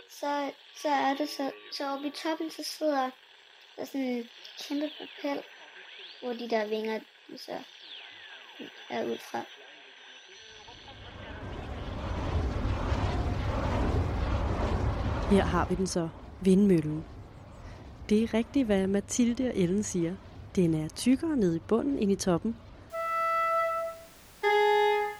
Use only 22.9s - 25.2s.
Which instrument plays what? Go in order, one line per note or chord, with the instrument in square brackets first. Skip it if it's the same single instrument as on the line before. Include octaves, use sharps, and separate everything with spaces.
[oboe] E5
[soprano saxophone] G#4 [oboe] A5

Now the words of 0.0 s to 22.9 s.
Så, så er det så, så oppe i toppen, så sidder der sådan en kæmpe propel, hvor de der vinger, så er ud fra. Her har vi den så, vindmøllen. Det er rigtigt, hvad Mathilde og Ellen siger. Den er tykkere nede i bunden end i toppen,